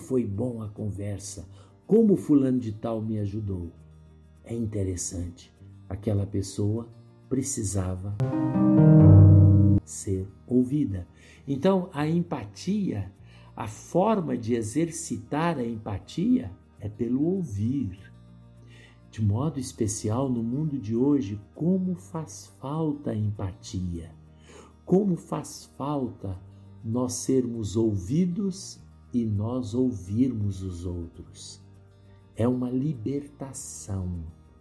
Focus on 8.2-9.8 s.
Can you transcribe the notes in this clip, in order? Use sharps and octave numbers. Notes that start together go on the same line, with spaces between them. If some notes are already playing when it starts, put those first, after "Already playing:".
Already playing: C3 C4
D#4
G3
D#3
G2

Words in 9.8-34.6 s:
ser ouvida. Então, a empatia, a forma de exercitar a empatia é pelo ouvir. De modo especial no mundo de hoje, como faz falta a empatia, como faz falta nós sermos ouvidos e nós ouvirmos os outros. É uma libertação.